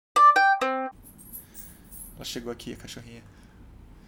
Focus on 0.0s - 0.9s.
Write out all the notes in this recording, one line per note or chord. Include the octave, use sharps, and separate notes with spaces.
D5
G5
C4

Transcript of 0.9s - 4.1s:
Ela chegou aqui, a cachorrinha.